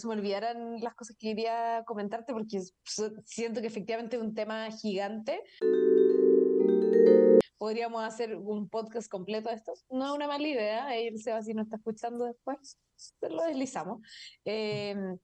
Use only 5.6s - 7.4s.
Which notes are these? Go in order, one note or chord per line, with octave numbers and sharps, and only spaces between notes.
G3 C4 D#4 F#4 A4
G4
G4
G3 C4 D#4 G4 A#4
G3 A#3 D#4 F#4
G4
A4
A#4
G3 A#3 D#4 F#4 A4 C5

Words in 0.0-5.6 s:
se me olvidaran las cosas que quería comentarte porque siento que efectivamente es un tema gigante.